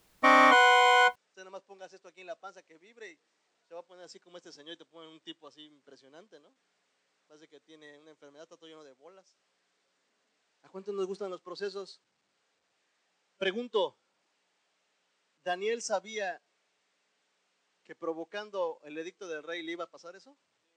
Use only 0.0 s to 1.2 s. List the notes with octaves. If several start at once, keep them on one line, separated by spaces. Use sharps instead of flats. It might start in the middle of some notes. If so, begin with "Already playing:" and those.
C4 D4 D#5 C#6 D6
B4 F#5 C6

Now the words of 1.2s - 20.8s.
nada más pongas esto aquí en la panza que vibre y se va a poner así como este señor y te pone un tipo así impresionante, ¿no? Parece que tiene una enfermedad, está todo lleno de bolas. ¿A cuántos nos gustan los procesos? Pregunto, ¿Daniel sabía que provocando el edicto del rey le iba a pasar eso?